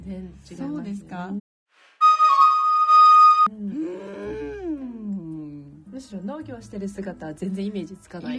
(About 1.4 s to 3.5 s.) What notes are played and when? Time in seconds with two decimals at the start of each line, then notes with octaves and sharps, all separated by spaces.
2.01 D#6
2.19 D#6
2.29 C#6
2.39 D#6
2.87 D#6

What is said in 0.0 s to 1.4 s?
全然違いますそうですか？ん。